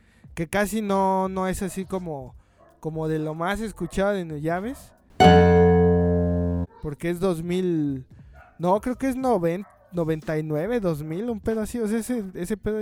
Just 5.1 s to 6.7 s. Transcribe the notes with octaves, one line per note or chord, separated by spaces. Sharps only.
F2 D#3 A4 F#5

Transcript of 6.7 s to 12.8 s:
porque es 2000, no, creo que es 90, 99, 2000, un pedo así, o sea, ese, ese pedo